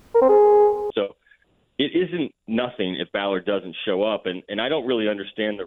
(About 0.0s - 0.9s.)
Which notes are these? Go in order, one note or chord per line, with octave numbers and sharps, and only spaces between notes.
A#4
C4
G#4